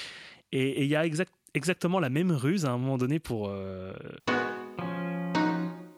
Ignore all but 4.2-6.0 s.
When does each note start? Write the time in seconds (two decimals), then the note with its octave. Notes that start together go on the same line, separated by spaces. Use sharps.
4.27 G#3 B3 F#4
4.79 F3 C#4
5.35 D#4 F#4